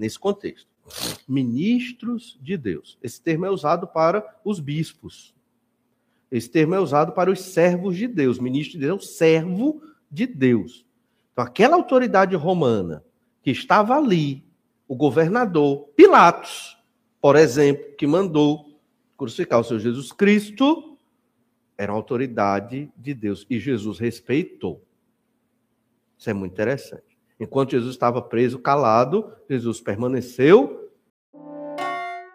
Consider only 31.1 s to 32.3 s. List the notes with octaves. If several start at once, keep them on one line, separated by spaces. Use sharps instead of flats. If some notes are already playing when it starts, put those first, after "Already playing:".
E3 C4 D4
F#4 F5 F#5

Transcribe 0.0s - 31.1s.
nesse contexto ministros de Deus. Esse termo é usado para os bispos. Esse termo é usado para os servos de Deus. Ministro de Deus, servo de Deus. Então, aquela autoridade romana que estava ali, o governador Pilatos, por exemplo, que mandou crucificar o seu Jesus Cristo, era autoridade de Deus e Jesus respeitou. Isso é muito interessante. Enquanto Jesus estava preso, calado, Jesus permaneceu